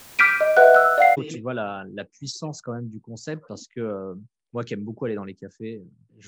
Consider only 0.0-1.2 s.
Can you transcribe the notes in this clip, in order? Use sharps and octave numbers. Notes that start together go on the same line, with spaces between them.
D6 F6 G6 B6 D7 D#7
D#5
B4 D#5 E5 F#5 F#6
E6 F#6
D5 F5 F#5 C7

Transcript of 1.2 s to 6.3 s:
où tu vois la, la, puissance quand même du concept parce que moi qui aime beaucoup aller dans les cafés, je